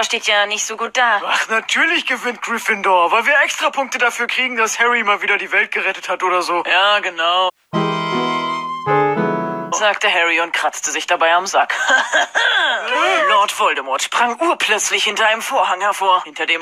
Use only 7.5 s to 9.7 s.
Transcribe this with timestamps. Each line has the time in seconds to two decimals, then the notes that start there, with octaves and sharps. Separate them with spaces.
7.73 E3 G#3 E4 G4 A#4 D#5 C6
8.12 B3 F#4
8.87 D3 D4 G#4 A4 C5
9.16 F3 F#3 G#3 B3 E4 A4